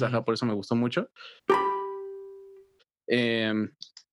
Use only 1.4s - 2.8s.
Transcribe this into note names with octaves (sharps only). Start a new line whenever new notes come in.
G4 A#5 B5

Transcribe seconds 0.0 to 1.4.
Ajá, por eso me gustó mucho.